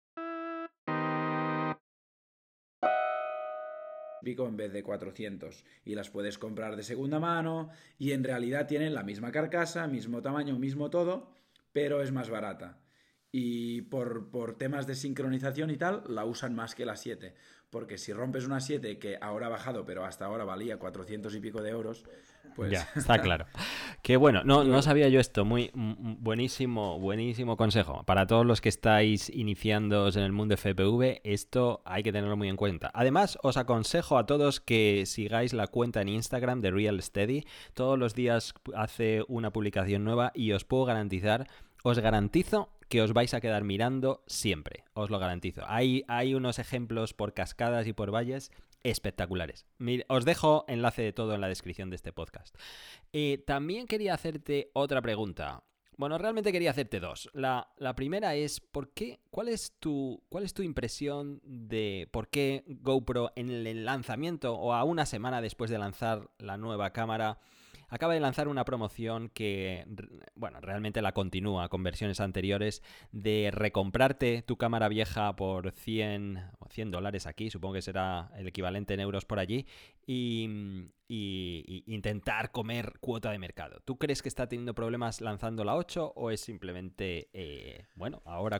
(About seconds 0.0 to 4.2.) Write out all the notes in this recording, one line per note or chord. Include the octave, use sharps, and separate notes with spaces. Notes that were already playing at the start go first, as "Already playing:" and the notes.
E4
D#3 B3 D#4 G4 A#4 C5
D#5 E5 F#5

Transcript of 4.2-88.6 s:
pico en vez de 400 y las puedes comprar de segunda mano y en realidad tienen la misma carcasa, mismo tamaño, mismo todo, pero es más barata y por, por, temas de sincronización y tal, la usan más que la 7. Porque si rompes una 7 que ahora ha bajado, pero hasta ahora valía 400 y pico de euros, pues... Ya, está claro. Que bueno, no, no sabía yo esto. Muy buenísimo, buenísimo consejo. Para todos los que estáis iniciando en el mundo FPV, esto hay que tenerlo muy en cuenta. Además, os aconsejo a todos que sigáis la cuenta en Instagram de Real Steady. Todos los días hace una publicación nueva y os puedo garantizar os garantizo que os vais a quedar mirando siempre, os lo garantizo. Hay, hay unos ejemplos por cascadas y por valles espectaculares. os dejo enlace de todo en la descripción de este podcast. Eh, también quería hacerte otra pregunta. Bueno, realmente quería hacerte dos. La, la, primera es, ¿por qué? ¿Cuál es, tu, ¿Cuál es tu impresión de por qué GoPro en el lanzamiento o a una semana después de lanzar la nueva cámara acaba de lanzar una promoción que, bueno, realmente la continúa con versiones anteriores de recomprarte tu cámara vieja por 100, 100 dólares aquí, supongo que será el equivalente en euros por allí, y, intentar comer cuota de mercado. ¿Tú crees que está teniendo problemas lanzando la 8 o es simplemente, eh, bueno, ahora